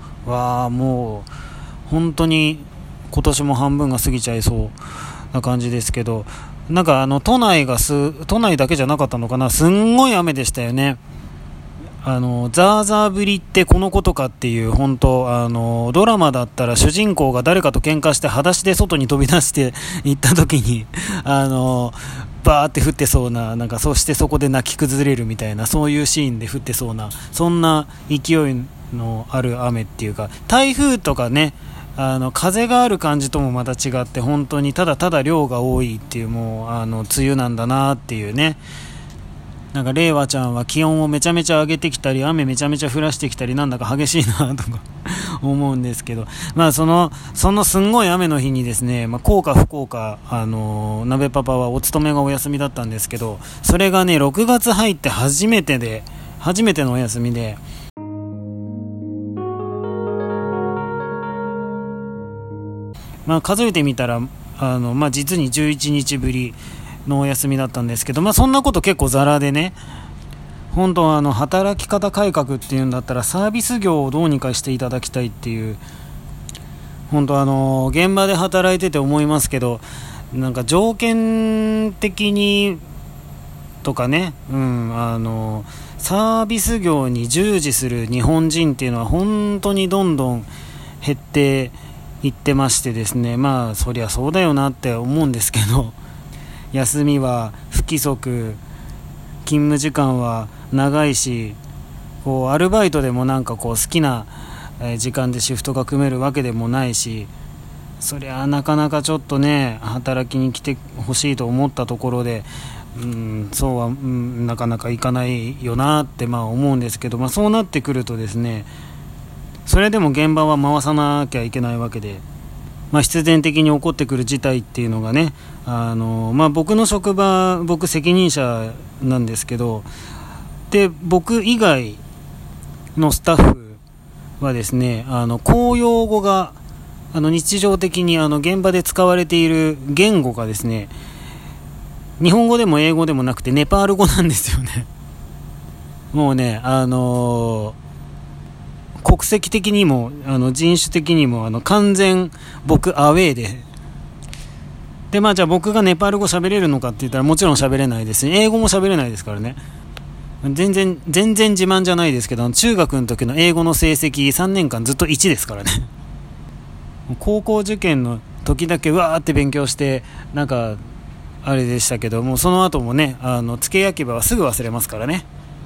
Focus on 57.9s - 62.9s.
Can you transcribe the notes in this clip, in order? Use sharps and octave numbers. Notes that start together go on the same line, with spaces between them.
G#2 D#4
G#2
A#3
G#2
G#3 F#4
G#4
G#3
A#4
G#3 G#4
C#5
A#4
C#3
F#4
C#2 A#4
C#5
G#3
A#4
G#3
C#2
G#2
G#2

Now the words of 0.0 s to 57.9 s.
う。わあ、もう、本当に今年も半分が過ぎちゃいそうな感じですけど、なんかあの、都内がす、都内だけじゃなかったのかな、すんごい雨でしたよね。あの、ザーザー降りってこのことかっていう、本当あの、ドラマだったら主人公が誰かと喧嘩して裸足で外に飛び出して行った時に、あの、バーって降ってそうな、なんかそしてそこで泣き崩れるみたいな、そういうシーンで降ってそうな、そんな勢いのある雨っていうか、台風とかね、あの風がある感じともまた違って本当にただただ量が多いっていうもうあの梅雨なんだなっていうね。なんか令和ちゃんは気温をめちゃめちゃ上げてきたり雨めちゃめちゃ降らしてきたりなんだか激しいなとか 思うんですけど、まあその、そのすんごい雨の日にですね、まあ幸か不幸か、あのー、鍋パパはお勤めがお休みだったんですけど、それがね、6月入って初めてで、初めてのお休みで、